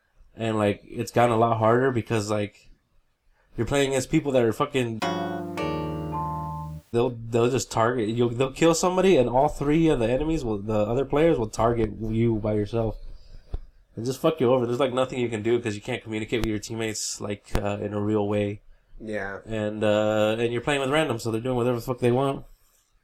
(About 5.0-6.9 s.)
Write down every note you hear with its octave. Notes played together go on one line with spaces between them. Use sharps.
G2 C#3 F3 F#4
D#2 D4 D#4 G#4 A#4 C#5 F7
A5 C6